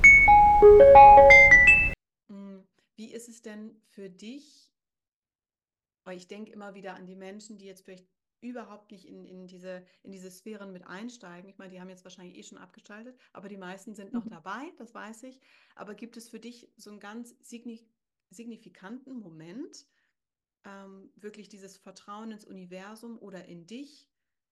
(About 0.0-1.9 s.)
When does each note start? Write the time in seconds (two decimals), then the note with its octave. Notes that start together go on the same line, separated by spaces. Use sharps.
0.04 C#7
0.28 G#5
0.62 G#4
0.80 C#5
0.95 G#5
1.17 C#5
1.30 C7
1.51 B6
1.67 E7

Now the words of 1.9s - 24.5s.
Hm, wie ist es denn für dich? Weil ich denke immer wieder an die Menschen, die jetzt vielleicht überhaupt nicht in, in, diese, in diese Sphären mit einsteigen. Ich meine, die haben jetzt wahrscheinlich eh schon abgeschaltet, aber die meisten sind noch mhm. dabei, das weiß ich. Aber gibt es für dich so einen ganz signifikanten Moment, ähm, wirklich dieses Vertrauen ins Universum oder in dich